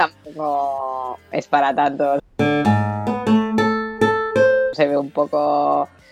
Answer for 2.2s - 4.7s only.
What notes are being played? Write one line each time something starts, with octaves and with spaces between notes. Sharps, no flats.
D3
G#2
B3
A3
A4
A4
C5